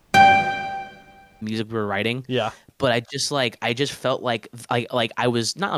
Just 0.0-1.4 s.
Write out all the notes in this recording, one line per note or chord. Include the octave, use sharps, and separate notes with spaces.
G5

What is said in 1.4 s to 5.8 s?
music we were writing. Yeah, but I just like I just felt like I like I was not I